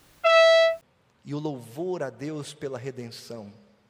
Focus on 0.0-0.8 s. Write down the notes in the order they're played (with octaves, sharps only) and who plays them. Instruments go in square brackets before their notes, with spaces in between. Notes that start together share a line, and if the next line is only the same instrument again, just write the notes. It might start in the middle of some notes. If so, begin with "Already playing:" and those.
[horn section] E5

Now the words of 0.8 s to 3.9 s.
e o louvor a Deus pela redenção,